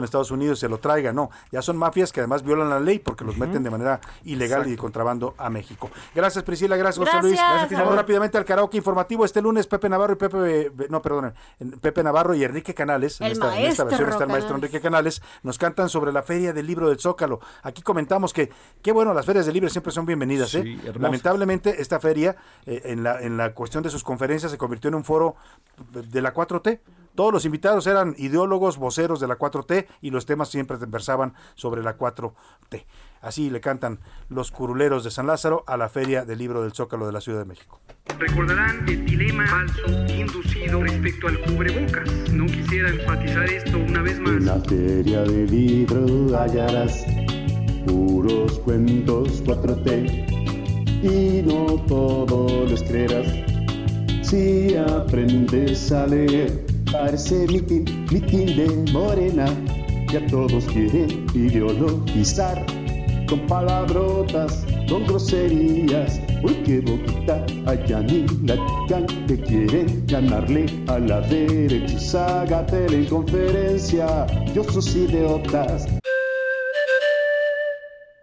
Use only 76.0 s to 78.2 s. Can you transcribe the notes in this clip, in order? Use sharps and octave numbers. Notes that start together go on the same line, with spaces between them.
C5
D5
C5
D5